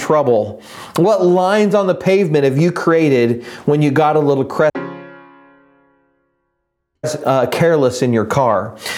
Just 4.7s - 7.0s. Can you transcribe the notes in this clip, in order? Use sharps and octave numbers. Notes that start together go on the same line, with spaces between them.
C#3 F3 C#4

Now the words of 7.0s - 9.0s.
uh, careless in your car?